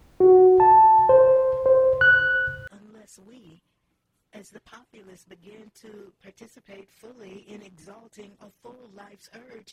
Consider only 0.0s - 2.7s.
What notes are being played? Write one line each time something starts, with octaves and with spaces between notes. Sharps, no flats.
F#4
A5
C5
C5
F#6